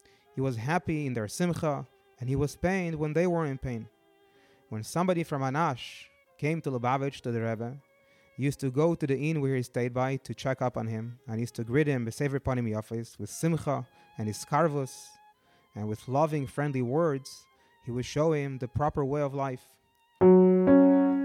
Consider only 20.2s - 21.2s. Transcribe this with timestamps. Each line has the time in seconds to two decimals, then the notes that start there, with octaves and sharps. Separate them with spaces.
20.21 F#3
20.67 C#4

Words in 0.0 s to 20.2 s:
He was happy in their simcha, and he was pained when they were in pain. When somebody from Anash came to Lubavitch to the Rebbe, he used to go to the inn where he stayed by to check up on him, and used to greet him b'sefer panim yafis with simcha and his karvus, and with loving, friendly words he would show him the proper way of life.